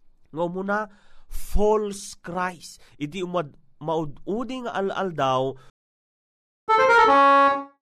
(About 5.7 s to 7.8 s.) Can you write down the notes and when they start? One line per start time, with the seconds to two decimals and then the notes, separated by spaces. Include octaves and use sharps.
6.69 A4
6.79 C5
6.88 A#4
6.98 A4
7.07 C#4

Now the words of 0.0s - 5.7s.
nga muna false Christ. Iti umad maududi nga al-al daw